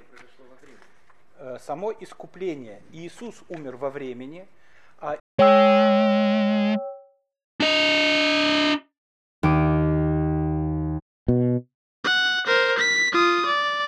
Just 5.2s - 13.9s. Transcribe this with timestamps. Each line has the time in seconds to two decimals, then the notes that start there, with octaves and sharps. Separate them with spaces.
5.39 G#3 C#5 G5 E6
7.60 D4 D#5
9.43 D#2 D6 D#7
11.28 B2
12.04 F#5
12.47 A#4 C5
12.78 B6
13.12 F4 D#6
13.46 D5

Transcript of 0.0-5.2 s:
произошло во времени. Э, само искупление. Иисус умер во времени, а